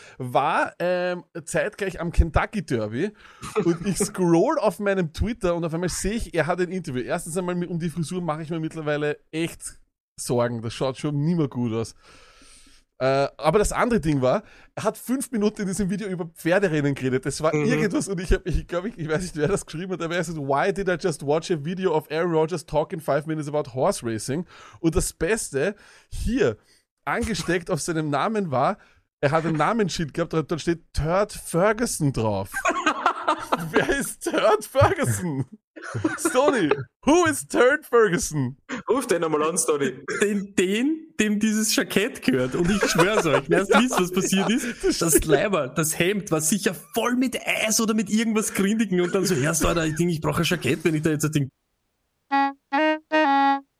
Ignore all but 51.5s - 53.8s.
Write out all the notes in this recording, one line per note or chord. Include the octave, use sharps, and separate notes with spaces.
C#4
C#4
D#4
D#4
C#4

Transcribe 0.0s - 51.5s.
war ähm, zeitgleich am Kentucky Derby und ich scroll auf meinem Twitter und auf einmal sehe ich, er hat ein Interview. Erstens einmal um die Frisur mache ich mir mittlerweile echt Sorgen. Das schaut schon nie mehr gut aus. Äh, aber das andere Ding war, er hat fünf Minuten in diesem Video über Pferderennen geredet. Das war Mhm. irgendwas und ich habe, ich glaube, ich, ich weiß nicht, wer das geschrieben hat, aber er gesagt, why did I just watch a video of Aaron Rodgers talking five minutes about horse racing? Und das Beste, hier, angesteckt auf seinem Namen war, er hat ein Namensschild gehabt, dort steht Turd Ferguson drauf. wer ist Turd Ferguson? Stoney, who is Turd Ferguson? Ruf den einmal an, Stoney. Den, den, dem dieses Jackett gehört. Und ich schwör's euch, erst wisst, was passiert ist. Das Leiber, das Hemd war sicher voll mit Eis oder mit irgendwas Grindigen und dann so, erst Alter, ich denke, ich brauche ein Jackett, wenn ich da jetzt das Ding